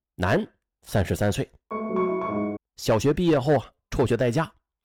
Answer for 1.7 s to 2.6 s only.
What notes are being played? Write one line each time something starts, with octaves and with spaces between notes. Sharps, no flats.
A3 C#6
F#3
C#6
E4
C#6
G#2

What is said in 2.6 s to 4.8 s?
小学毕业后啊，辍学在家，